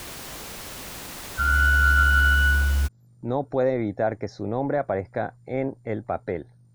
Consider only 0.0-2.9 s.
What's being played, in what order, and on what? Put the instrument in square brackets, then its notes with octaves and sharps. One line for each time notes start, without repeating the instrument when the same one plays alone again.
[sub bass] C#2 [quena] F6 [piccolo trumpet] F#6